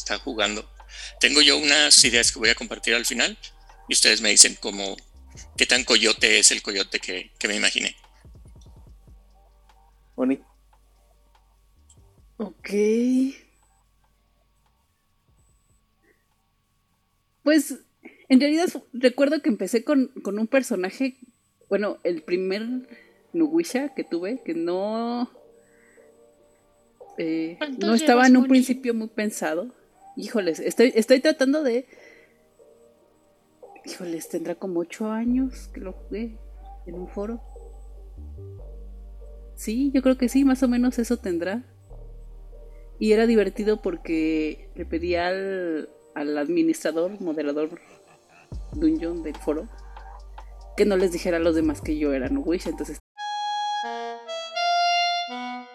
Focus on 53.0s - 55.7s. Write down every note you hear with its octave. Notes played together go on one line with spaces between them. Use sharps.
G#5
A#3
E5
F5
B3